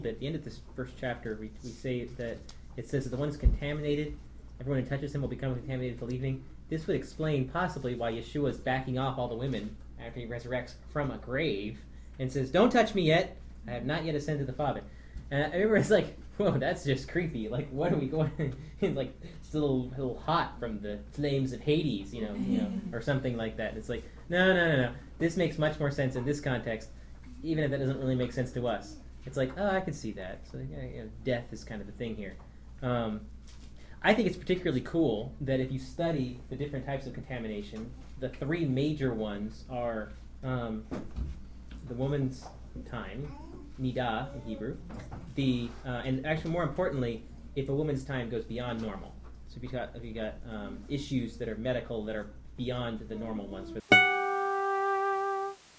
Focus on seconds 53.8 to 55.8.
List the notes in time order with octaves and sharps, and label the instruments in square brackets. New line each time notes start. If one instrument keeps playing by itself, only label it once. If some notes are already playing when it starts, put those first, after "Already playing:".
[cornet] G4 [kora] F#5